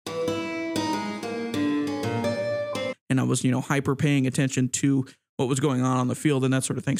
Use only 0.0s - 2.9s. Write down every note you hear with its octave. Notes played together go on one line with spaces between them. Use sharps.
E3
E4
D#4
G#3
A#3
D3
C#4
A#2
D5
C4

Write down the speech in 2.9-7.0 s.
and I was you know hyper paying attention to what was going on on the field and that sort of thing.